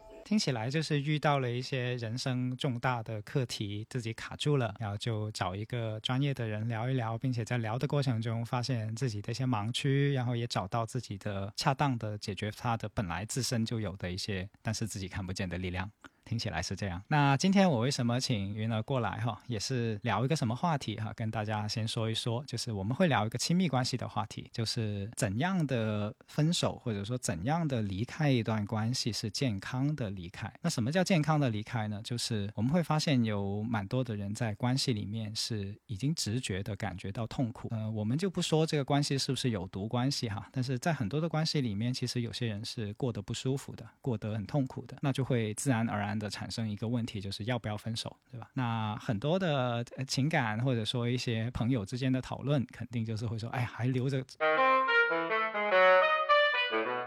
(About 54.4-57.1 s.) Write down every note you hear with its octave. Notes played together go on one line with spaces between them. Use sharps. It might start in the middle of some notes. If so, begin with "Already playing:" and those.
D#3
C4
A#4
E3
A3
G#3
F#3
D#5
D5
B4
A2
B2